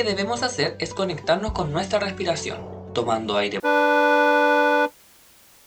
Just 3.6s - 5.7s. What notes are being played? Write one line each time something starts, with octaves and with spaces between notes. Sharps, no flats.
D4 B4